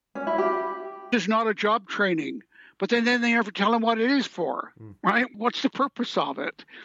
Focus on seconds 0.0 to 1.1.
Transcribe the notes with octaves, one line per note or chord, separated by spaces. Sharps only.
C#4
E4
G4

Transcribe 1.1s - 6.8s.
is not a job training but then, then they never tell them what it is for, mm. right? What's the purpose of it?